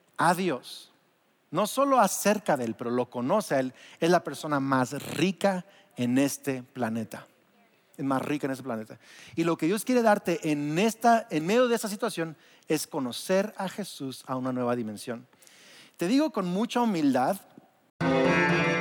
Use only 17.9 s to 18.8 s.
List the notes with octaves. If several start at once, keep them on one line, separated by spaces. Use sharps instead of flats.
C3 E3
D3 F3
D3 E3
D3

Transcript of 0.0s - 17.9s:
a Dios, no solo acerca de Él, pero lo conoce a Él, es la persona más rica en este planeta. Es más rica en este planeta. Y lo que Dios quiere darte en, esta, en medio de esta situación es conocer a Jesús a una nueva dimensión. Te digo con mucha humildad